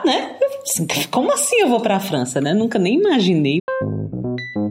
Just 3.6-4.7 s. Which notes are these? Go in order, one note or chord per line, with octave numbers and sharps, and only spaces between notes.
C5
G#1
B1
B2
B6
G#2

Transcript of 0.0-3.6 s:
né? Como assim eu vou para a França, né? Nunca nem imaginei